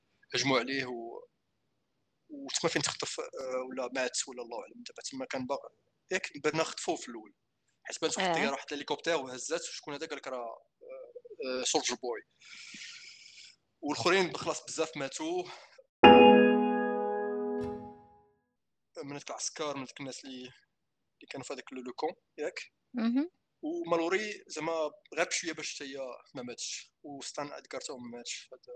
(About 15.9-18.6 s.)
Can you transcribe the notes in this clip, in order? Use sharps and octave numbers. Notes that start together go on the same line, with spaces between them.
G#3 B3 G#5 D#7 F7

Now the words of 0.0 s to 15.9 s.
هجموا عليه و وتما فين تخطف آه، ولا مات ولا الله أعلم. دابا تما كان باغي ياك برنا خطفوه في الأول. حيت بانت واحد الطياره واحد الهليكوبتر وهزات شكون هذا قال لك راه Soldier Boy والآخرين خلاص بزاف ماتوا.